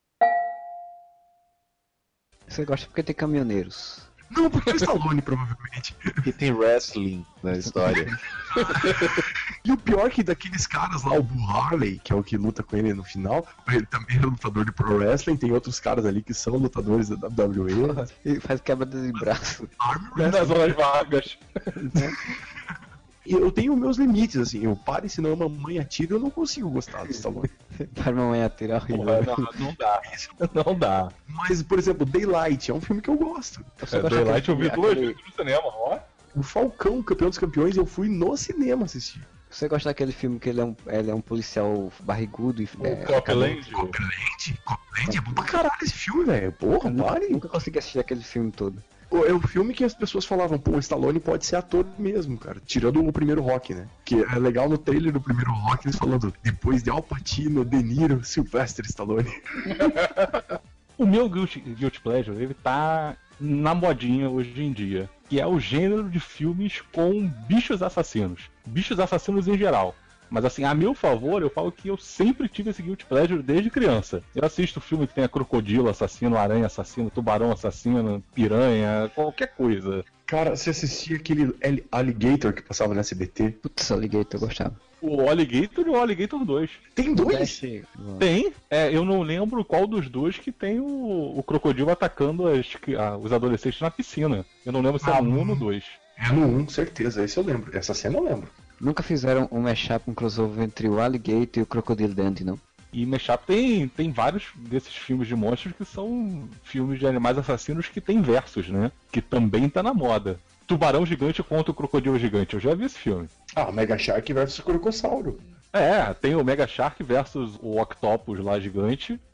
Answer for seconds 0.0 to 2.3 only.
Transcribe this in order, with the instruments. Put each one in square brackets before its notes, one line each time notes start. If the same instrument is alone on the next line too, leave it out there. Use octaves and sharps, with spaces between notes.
[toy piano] F5 G#5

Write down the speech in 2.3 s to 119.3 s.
Você gosta porque tem caminhoneiros. Não, porque é o Stallone, provavelmente. Porque tem wrestling na história. E o pior que daqueles caras lá, o Bull Harley, que é o que luta com ele no final, ele também é lutador de pro wrestling. Tem outros caras ali que são lutadores da WWE. E faz quebra de braço. Arm Nas wrestling. horas vagas. Eu tenho meus limites, assim, eu pare senão a mamãe atira, eu não consigo gostar do Stallone. Para a mamãe atirar horrível. Porra, não, não dá. Não dá. Mas, por exemplo, Daylight é um filme que eu gosto. Você É, Daylight eu vi duas vezes no cinema, ó. O Falcão, campeão dos campeões, eu fui no cinema assistir. Você gosta daquele filme que ele é um, ele é um policial barrigudo e. é, O Copland. Copland? Copland é bom pra caralho esse filme, velho. Porra, Eu nunca, pare. nunca consegui assistir aquele filme todo. É o filme que as pessoas falavam, pô, o Stallone pode ser ator mesmo, cara. Tirando o primeiro rock, né? Que é legal no trailer do primeiro rock, eles falando, depois de Al Pacino, De Niro, Sylvester Stallone. O meu Guilty, Guilty Pleasure, ele tá na modinha hoje em dia. Que é o gênero de filmes com bichos assassinos. Bichos assassinos em geral. Mas assim, a meu favor, eu falo que eu sempre tive esse Guilty Pleasure desde criança. Eu assisto filme que tenha crocodilo assassino, aranha assassino, tubarão assassino, piranha, qualquer coisa. Cara, você assistia aquele Al- Alligator que passava no SBT? Putz, Alligator, eu gostava. O Alligator e o Alligator 2. Tem dois? Tem, é, eu não lembro qual dos dois que tem o, o crocodilo atacando as, a- os adolescentes na piscina. Eu não lembro se é Ah, no 1 ou hum. no 2. É no 1, certeza, esse eu lembro. Essa cena eu lembro. Nunca fizeram um mashup, um crossover entre o Alligator e o Crocodile Dundee, não? E Mashup tem, tem vários desses filmes de monstros que são filmes de animais assassinos que tem versos, né? Que também tá na moda. Tubarão gigante contra o crocodilo gigante. Eu já vi esse filme. Ah, o Mega Shark versus o Crocossauro. É, tem o Mega Shark versus o Octopus lá gigante.